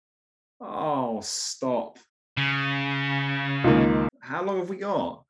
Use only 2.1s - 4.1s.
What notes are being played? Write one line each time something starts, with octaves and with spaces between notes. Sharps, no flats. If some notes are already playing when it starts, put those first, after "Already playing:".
C#3
C#2 D#3 A#3